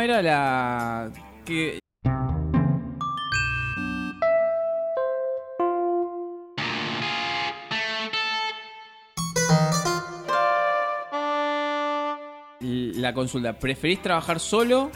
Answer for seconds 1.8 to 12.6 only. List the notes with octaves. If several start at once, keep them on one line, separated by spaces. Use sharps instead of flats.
B1 C3
D#2
C#3 E3 A#3 C4
D6
A6 G7
C2 G2 B2 G6 D#7 E7
F#3 B3 D4
E5
C5
F4
D2 A#2
F4 G#4
A3
A4
C#6
B4
D#3
D5
F4
C5 D5 F5
D4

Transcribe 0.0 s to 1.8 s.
era la, que,